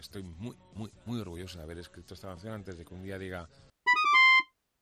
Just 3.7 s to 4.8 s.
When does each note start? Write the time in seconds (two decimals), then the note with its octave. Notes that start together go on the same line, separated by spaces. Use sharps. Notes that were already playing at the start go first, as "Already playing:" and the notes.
3.87 B5
3.96 D#6
4.05 D6
4.14 C6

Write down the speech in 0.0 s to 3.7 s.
Estoy muy, muy, muy orgulloso de haber escrito esta canción antes de que un día diga,